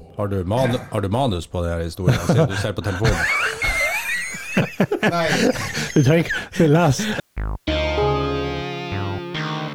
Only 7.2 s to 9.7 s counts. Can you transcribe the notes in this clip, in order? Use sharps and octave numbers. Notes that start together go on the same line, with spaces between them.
G#1
D2 F3 D#4
C#3 G#4
G2
D2 D#3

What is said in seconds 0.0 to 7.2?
Har du, manu, har du manus på denne historien, siden du ser på telefonen? Nei, Du trenger ikke lese.